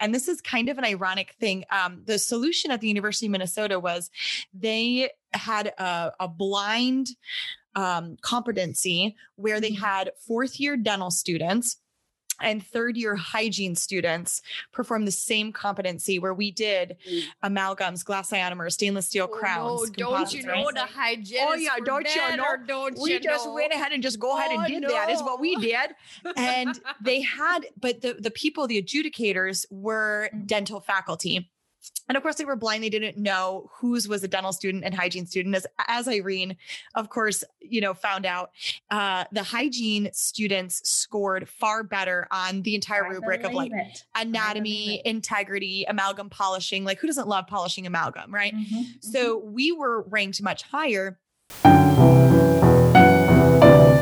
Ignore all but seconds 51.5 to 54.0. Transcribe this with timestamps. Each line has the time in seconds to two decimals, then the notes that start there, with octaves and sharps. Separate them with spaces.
51.65 F#2 D3 G5
51.97 C2 C3 E3
52.30 F#2 E3
52.62 E2 B2
52.95 F#2 E3 F#5
53.28 E2 C3 E3
53.61 D2 C3 E3 D5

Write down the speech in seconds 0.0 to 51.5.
And this is kind of an ironic thing. Um, the solution at the University of Minnesota was they had a, a blind um, competency where they Mhm. had fourth year dental students and third year hygiene students perform the same competency where we did amalgams, glass ionomers, stainless steel crowns. Oh, no, don't you know the hygienists Oh, yeah, don't you know? Don't we you just know? went ahead and just go ahead and Oh, did that is what we did and they had but the the people the adjudicators were Mm. dental faculty and of course they were blind. They didn't know whose was a dental student and hygiene student. As as irene of course you know found out uh the hygiene students scored far better on the entire I rubric of like it. anatomy integrity amalgam polishing. Like who doesn't love polishing amalgam right? Mhm, so we were ranked much higher.